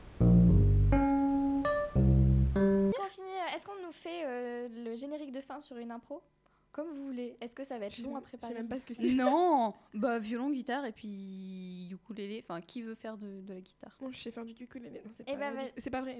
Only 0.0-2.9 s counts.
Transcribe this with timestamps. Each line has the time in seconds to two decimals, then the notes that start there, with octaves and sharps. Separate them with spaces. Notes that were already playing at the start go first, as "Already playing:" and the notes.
0.21 A#1
0.49 G1
0.92 C#4
1.65 D5
1.96 C2
2.56 G3